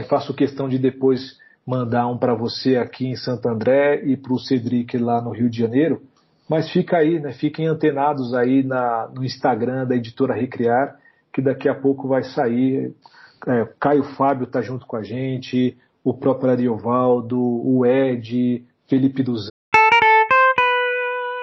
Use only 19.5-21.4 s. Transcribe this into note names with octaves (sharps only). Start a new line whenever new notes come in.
A4
A#4
A4
C5
B4